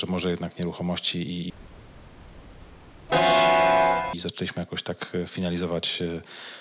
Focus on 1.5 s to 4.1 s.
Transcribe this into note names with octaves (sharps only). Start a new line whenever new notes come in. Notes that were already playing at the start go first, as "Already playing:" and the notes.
F3 B3 C#4 F#4 E5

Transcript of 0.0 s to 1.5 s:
że może jednak nieruchomości